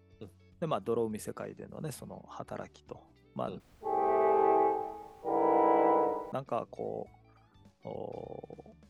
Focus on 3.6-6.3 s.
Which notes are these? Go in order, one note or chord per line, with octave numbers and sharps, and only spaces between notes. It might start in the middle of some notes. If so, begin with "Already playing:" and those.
C2 A2 G3 A3 G4 G#4
G#2 D3 G3 E4 A#4 B4